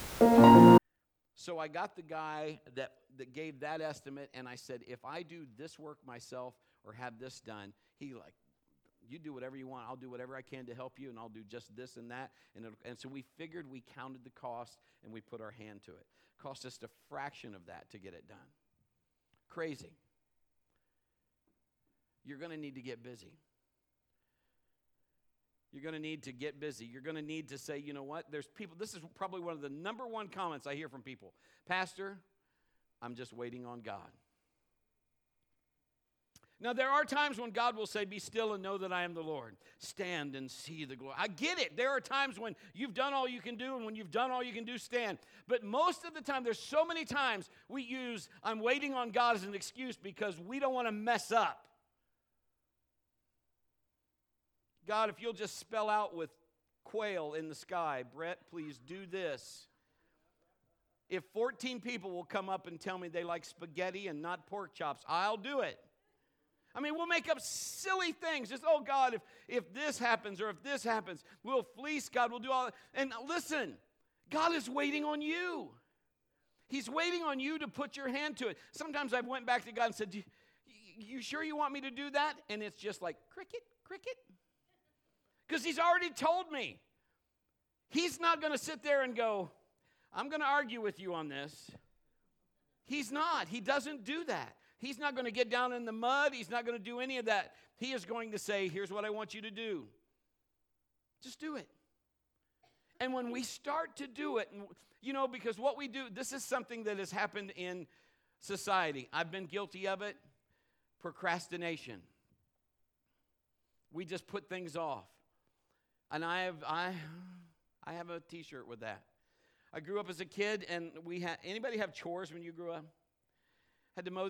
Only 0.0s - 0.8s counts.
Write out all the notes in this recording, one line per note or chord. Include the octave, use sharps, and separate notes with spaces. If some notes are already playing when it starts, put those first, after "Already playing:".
A#3
A#2
A#5
F3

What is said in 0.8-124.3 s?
So I got the guy that, that gave that estimate, and I said, if I do this work myself or have this done, he like you do whatever you want. I'll do whatever I can to help you, and I'll do just this and that. And, and so we figured we counted the cost and we put our hand to it. it. Cost us a fraction of that to get it done. Crazy. You're going to need to get busy. You're going to need to get busy. You're going to need to say, you know what? There's people, this is probably one of the number one comments I hear from people Pastor, I'm just waiting on God. Now, there are times when God will say, Be still and know that I am the Lord. Stand and see the glory. I get it. There are times when you've done all you can do, and when you've done all you can do, stand. But most of the time, there's so many times we use, I'm waiting on God as an excuse because we don't want to mess up. God, if you'll just spell out with quail in the sky, Brett, please do this. If 14 people will come up and tell me they like spaghetti and not pork chops, I'll do it. I mean, we'll make up silly things. Just, oh God, if, if this happens or if this happens, we'll fleece God, we'll do all that. And listen, God is waiting on you. He's waiting on you to put your hand to it. Sometimes I've went back to God and said, you, you sure you want me to do that? And it's just like, cricket, cricket. Because He's already told me. He's not going to sit there and go, I'm going to argue with you on this. He's not. He doesn't do that. He's not going to get down in the mud. He's not going to do any of that. He is going to say, Here's what I want you to do. Just do it. And when we start to do it, you know, because what we do, this is something that has happened in society. I've been guilty of it procrastination. We just put things off. And I have, I, I have a t shirt with that. I grew up as a kid, and we had anybody have chores when you grew up? had to mow